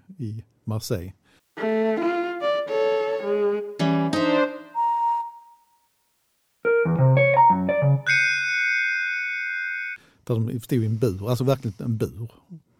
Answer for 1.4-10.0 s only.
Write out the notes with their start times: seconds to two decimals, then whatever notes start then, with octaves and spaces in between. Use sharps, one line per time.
1.59 A3
2.01 F4
2.41 D5
2.70 A4 C#5
3.24 G#3
3.79 E3 G3 C#4
4.13 D4 D#4 C5 E5
4.76 A#5
6.65 A#4
6.85 E2
6.98 C3
7.17 C#5
7.37 A#5
7.50 F#2
7.69 D5
7.82 C#3
8.07 F#6 G6 C7 C#7 D#7